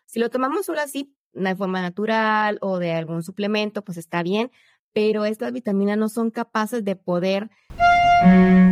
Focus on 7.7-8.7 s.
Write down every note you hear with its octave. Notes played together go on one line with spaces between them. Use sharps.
F5
F#3